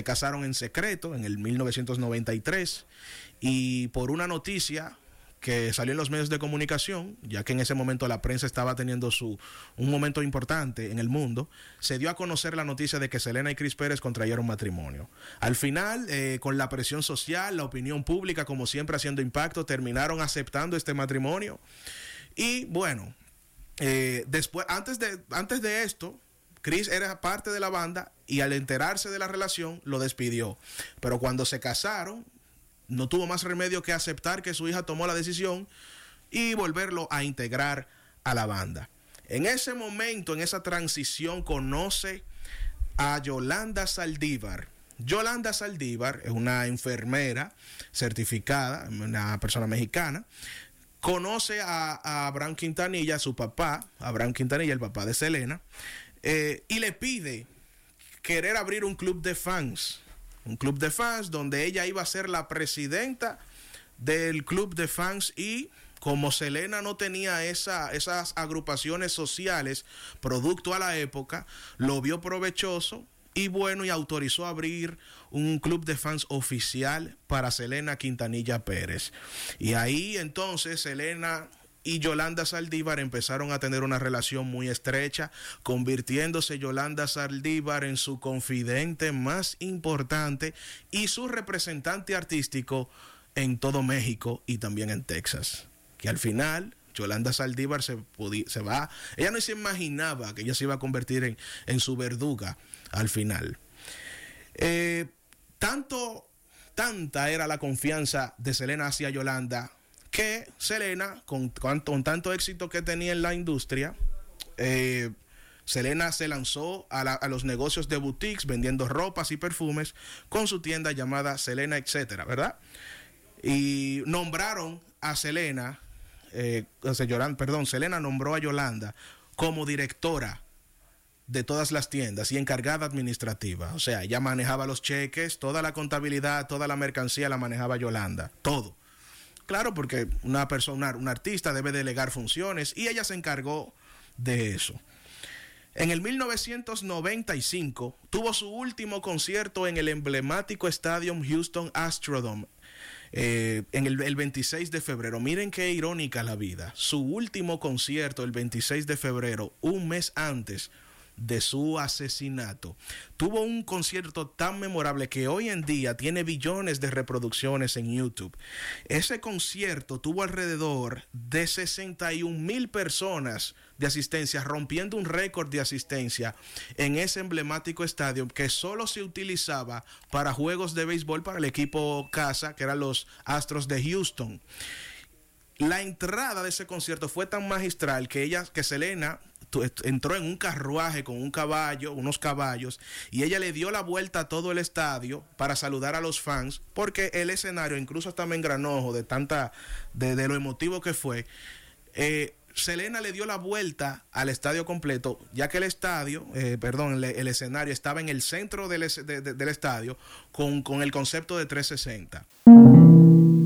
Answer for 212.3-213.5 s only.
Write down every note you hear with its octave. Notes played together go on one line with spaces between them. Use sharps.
A#3
C#3
C3
E3